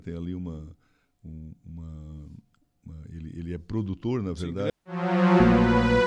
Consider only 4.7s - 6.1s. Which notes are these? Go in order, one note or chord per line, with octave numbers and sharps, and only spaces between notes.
F3 F#3
A#1 A3 A#3 B4